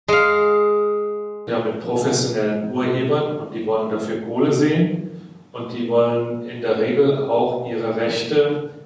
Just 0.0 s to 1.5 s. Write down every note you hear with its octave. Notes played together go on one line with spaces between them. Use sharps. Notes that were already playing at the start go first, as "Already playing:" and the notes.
G#3 F5